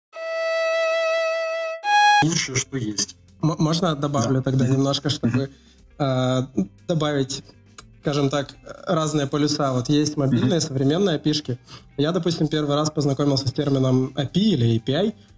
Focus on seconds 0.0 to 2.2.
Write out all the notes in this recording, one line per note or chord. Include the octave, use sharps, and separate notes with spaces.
E5
G#5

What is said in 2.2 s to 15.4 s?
лучшее, что есть. Можно добавлю да. тогда немножко, чтобы э, добавить скажем так, разные полюса. Вот есть мобильные, современные API. Я, допустим, первый раз познакомился с термином API или API